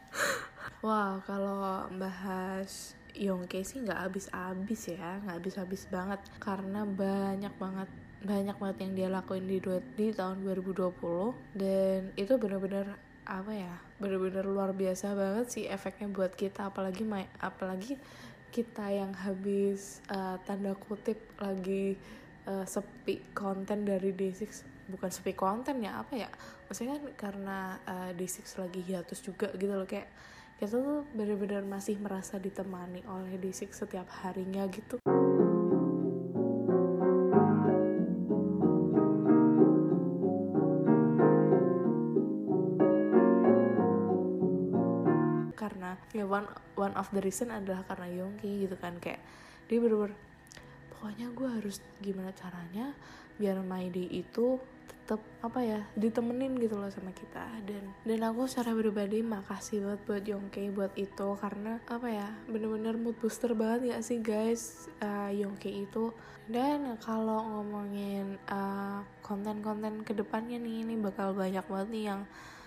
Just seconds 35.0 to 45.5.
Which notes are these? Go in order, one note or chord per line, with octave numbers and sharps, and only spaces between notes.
C#3 F#3 C4 F#4 A#4
F3 G#3 C4 F4
C#3 F3 C4 D#4 F#4
C3 F3 C4 F#4
A#2 G#3 C#4 F#4
F3 C4 F#4 C#5
F#3 C4 F#4
G#2 D#3 A#3 D#4 G#4
G#3 D#4 F#4 C#5
F#2 F3 A#3
F#2 C#3 G#3 D#4
F2 D#3 F#3 A#3 D#4
C3 D#3 G#3 D#4
C3 D#3 A#3 D#4
D#3 F#3 C4 D#4 G#4
C#3 F3 C4 F#4
G#2 F#3 C#4 G#4
C3 D#3 F#3 C#4 F#4
C3 D#3 A#3
D#3 G#3 C4 F4 A#4
C3 F#3 C4 F4
D#3 A#3 F4
G#3 C4 D#4 G#4
C3 D#3 F#3
G#3 D#4 F#4 C#5
F#3 A#3 C#4 F4
A#2 G#3 C4 F#4 C#5
G#2 F3 C4 F4 A#4
F#3 C4 D#4
F2 C#3 F#3
A#2 F3 A#3 C#4 F4
D#3 A#3 F4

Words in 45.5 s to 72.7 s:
Karena ya one one of the reason adalah karena Yongki gitu kan. Kayak dia bener-bener pokoknya gue harus gimana caranya biar Maidi itu tetap apa ya ditemenin gitu loh sama kita. Dan dan aku secara pribadi makasih banget buat Yongke buat itu karena apa ya bener-bener mood booster banget ya sih guys? Uh, Yongke itu. Dan kalau ngomongin uh, konten-konten ke depannya nih ini bakal banyak banget nih yang